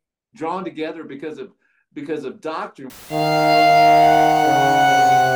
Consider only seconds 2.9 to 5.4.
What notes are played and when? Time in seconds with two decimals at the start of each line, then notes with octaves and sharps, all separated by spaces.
3.11 D#3 F5
3.56 D#3
4.00 F#5
4.45 C#3
4.89 C3